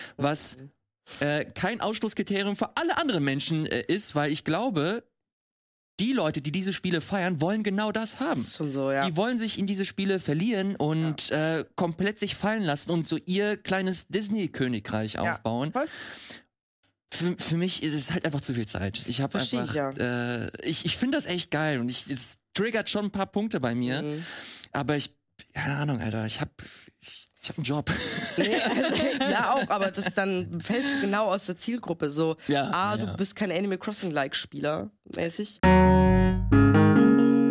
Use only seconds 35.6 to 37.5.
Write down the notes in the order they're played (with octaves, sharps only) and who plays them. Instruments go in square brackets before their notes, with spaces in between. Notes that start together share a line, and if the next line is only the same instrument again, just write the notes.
[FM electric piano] D#2 [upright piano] F#3
[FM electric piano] C#3
G#1
G#1
[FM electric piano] G#2 [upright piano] C#3
[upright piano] D#3 [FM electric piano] G#3
[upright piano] C#3 [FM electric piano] A#3
[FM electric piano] A#3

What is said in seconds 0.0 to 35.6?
was äh, kein Ausschlusskriterium für alle anderen Menschen äh, ist, weil ich glaube, die Leute, die diese Spiele feiern, wollen genau das haben. schon so, ja. Die wollen sich in diese Spiele verlieren und äh, komplett sich fallen lassen und so ihr kleines Disney-Königreich Ja. aufbauen. Voll. Für, für mich ist es halt einfach zu viel Zeit. Ich habe einfach, ich, äh, ich, ich finde das echt geil und ich, es triggert schon ein paar Punkte bei mir, Mhm. aber ich, keine Ahnung, Alter, ich habe ich, ich hab einen Job. Nee, also, ja auch, aber das dann fällst du genau aus der Zielgruppe. So, Ja, A, ja. du bist kein Animal Crossing-like Spieler, mäßig.